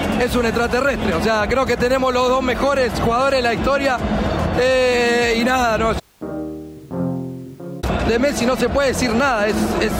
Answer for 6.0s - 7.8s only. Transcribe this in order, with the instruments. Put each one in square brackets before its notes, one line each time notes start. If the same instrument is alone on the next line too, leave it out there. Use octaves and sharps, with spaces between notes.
[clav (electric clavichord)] D#2 D#3 G3
F2 C3 F3
C#3 F3